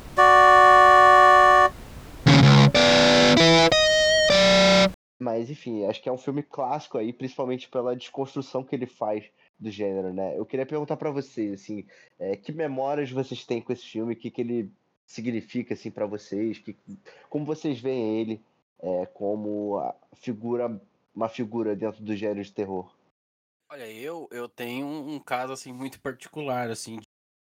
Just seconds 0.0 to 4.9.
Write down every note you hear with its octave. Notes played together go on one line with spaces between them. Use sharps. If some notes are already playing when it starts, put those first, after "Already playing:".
F#4 D5
D#2 C#3
C#2
B3 D5
E4 B4
D#5
F#3 D5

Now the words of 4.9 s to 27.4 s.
mas enfim, acho que é um filme clássico aí, principalmente pela desconstrução que ele faz do gênero, né? Eu queria perguntar para vocês, assim, é, que memórias vocês têm com esse filme, o que, que ele significa assim para vocês? Que, como vocês veem ele é, como figura, uma figura dentro do gênero de terror? Olha, eu eu tenho um caso assim muito particular assim